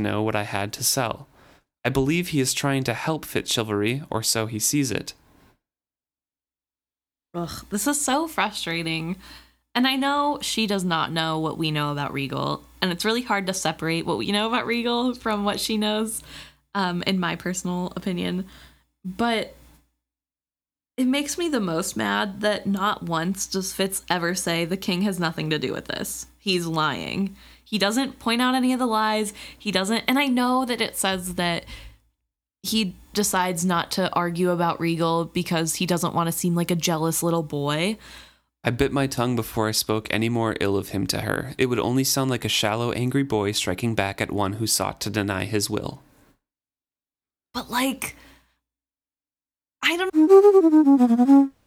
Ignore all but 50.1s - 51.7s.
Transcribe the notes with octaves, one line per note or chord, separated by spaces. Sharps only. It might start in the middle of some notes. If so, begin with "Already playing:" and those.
D#4
G4
G#4
G4
E4
D#4
C#4
B3
A#3
B3
C#4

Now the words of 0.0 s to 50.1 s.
know what I had to sell. I believe he is trying to help Fitzchivalry, or so he sees it. Ugh, this is so frustrating. And I know she does not know what we know about Regal, and it's really hard to separate what we know about Regal from what she knows, um, in my personal opinion. But it makes me the most mad that not once does Fitz ever say the king has nothing to do with this. He's lying. He doesn't point out any of the lies. He doesn't, and I know that it says that he decides not to argue about Regal because he doesn't want to seem like a jealous little boy. I bit my tongue before I spoke any more ill of him to her. It would only sound like a shallow, angry boy striking back at one who sought to deny his will. But like I don't